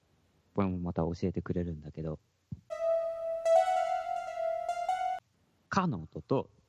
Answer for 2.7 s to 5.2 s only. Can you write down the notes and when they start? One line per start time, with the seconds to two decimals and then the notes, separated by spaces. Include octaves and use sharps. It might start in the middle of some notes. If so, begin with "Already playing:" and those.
Already playing: D#5 E5
3.45 E5
3.56 F#5
3.66 F#5
3.76 F5
3.87 F5
4.16 F5
4.27 E5
4.69 F5
4.89 F#5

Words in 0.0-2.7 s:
これもまた教えてくれるんだけど、